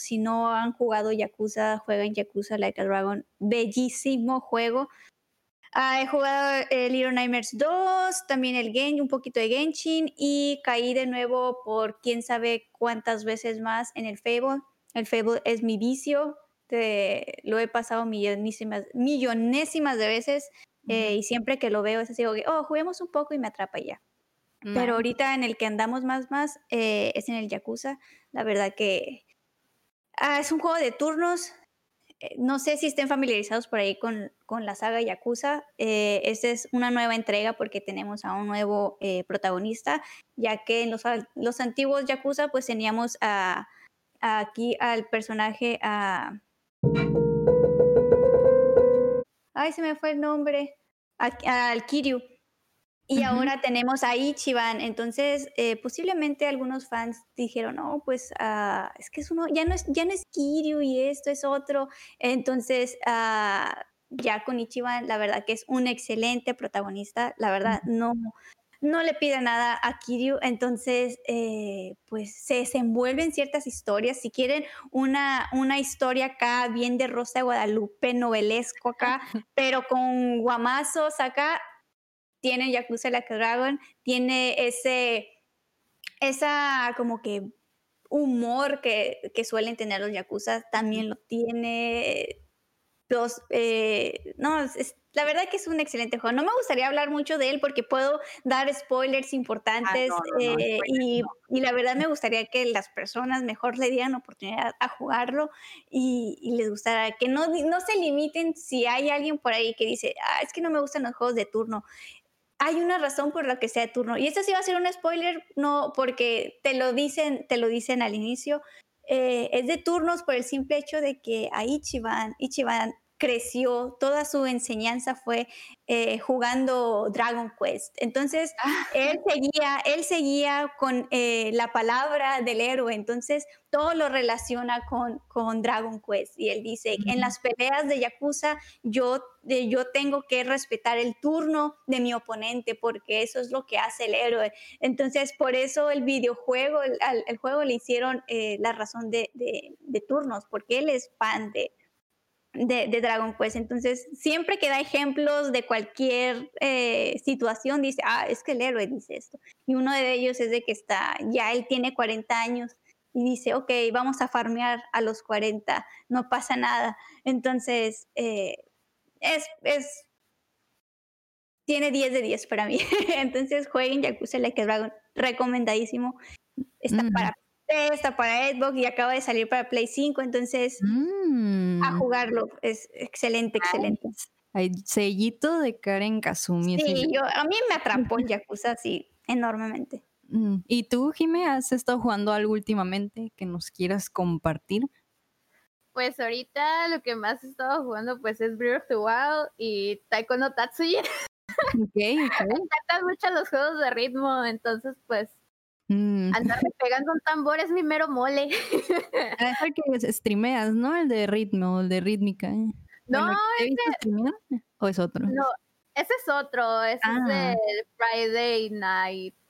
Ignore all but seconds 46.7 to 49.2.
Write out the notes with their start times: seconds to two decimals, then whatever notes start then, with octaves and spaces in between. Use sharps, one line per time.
46.83 D2 C#3 E3 G#3 A#4
47.15 A#4
47.47 B4
47.63 B4
47.79 B4
47.96 B4
48.12 B4
48.23 C5
48.34 B4
48.44 C5
48.77 B4